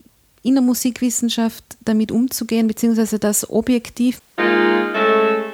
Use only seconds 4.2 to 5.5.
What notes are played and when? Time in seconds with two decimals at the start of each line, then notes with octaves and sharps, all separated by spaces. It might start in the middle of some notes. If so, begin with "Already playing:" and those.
4.38 G#3 A#3 D#4 F4
4.94 G#3 A3 C#4 A4 E5